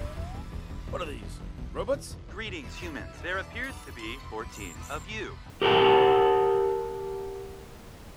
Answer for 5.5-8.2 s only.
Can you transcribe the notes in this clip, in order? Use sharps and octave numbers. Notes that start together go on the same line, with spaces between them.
G4 A#4 B4 F#5 A5